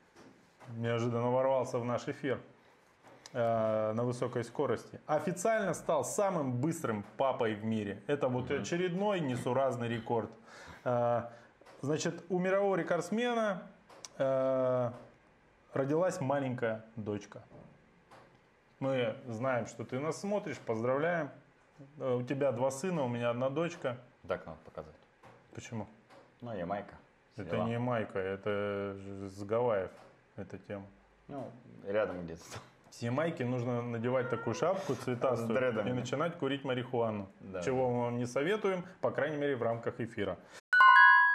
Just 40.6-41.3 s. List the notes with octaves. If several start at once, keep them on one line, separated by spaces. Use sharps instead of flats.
F#6
C6
B5
G#6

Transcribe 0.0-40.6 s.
неожиданно ворвался в наш эфир. Э, на высокой скорости, официально стал самым быстрым папой в мире. Это вот очередной несуразный рекорд. Э, значит, у мирового рекордсмена э, родилась маленькая дочка. Мы знаем, что ты нас смотришь, поздравляем. У тебя два сына, у меня одна дочка. Так надо показать. Почему? Ну, Ямайка. Это не Ямайка, это с Гавайев, эта тема. Ну, рядом где-то. С Ямайки нужно надевать такую шапку цветастую и начинать курить марихуану. Да. Чего мы вам не советуем, по крайней мере, в рамках эфира.